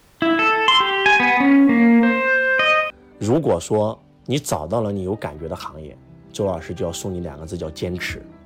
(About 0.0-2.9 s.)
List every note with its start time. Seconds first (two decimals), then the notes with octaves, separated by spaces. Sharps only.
0.22 E4
0.39 A4
0.68 C6
0.80 G4
1.06 G#5
1.20 B3
1.40 C#4
1.69 A#3
2.03 C5
2.59 D#5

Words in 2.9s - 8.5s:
如果说你找到了你有感觉的行业，周老师就要送你两个字，叫坚持。